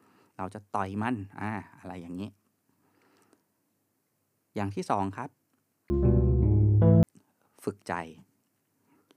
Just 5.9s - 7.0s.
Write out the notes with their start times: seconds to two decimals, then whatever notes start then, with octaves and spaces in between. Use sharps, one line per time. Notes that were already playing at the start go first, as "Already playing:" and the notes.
Already playing: C#2 F4
6.03 B2 G3
6.42 G#2
6.82 E3 A3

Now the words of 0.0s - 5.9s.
เราจะต่อยมันอ่าอะไรอย่างนี้อย่างที่สองครับ